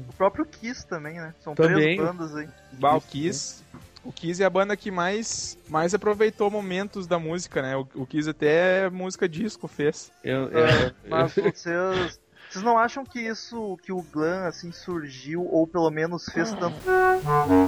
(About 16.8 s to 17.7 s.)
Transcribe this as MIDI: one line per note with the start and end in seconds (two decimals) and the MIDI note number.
16.86 17.12 66
17.24 17.40 50
17.46 17.63 42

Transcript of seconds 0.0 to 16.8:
O próprio Kiss também, né? São Também. três bandas aí. Bah, o Kiss. O Kiss é a banda que mais, mais aproveitou momentos da música, né? O, o Kiss até música disco fez. Eu, É, eu- mas vocês. Vocês não acham que isso, que o glam assim surgiu, ou pelo menos fez tanto